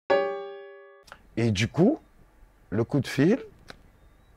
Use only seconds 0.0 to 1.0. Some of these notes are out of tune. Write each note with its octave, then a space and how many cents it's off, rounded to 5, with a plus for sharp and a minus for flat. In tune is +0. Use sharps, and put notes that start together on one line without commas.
G4 +25 C#5 +20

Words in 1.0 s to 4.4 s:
Et du coup, le coup de fil,